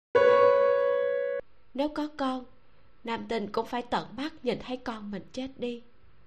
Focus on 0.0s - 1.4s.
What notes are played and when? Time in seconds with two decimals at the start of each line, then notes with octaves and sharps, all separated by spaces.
0.15 B4 C#5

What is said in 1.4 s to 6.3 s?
Nếu có con, nam tinh cũng phải tận mắt nhìn thấy con mình chết đi